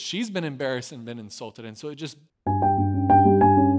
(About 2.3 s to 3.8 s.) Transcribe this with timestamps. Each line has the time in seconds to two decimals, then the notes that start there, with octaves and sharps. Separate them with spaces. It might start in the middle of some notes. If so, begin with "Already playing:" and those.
2.46 G2 G#5
2.62 G3 G5
2.78 G2
2.94 C#4
3.10 G2 G5
3.25 G3
3.41 G2 G#5
3.57 C#4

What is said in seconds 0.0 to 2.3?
she's been embarrassed and been insulted. And so it just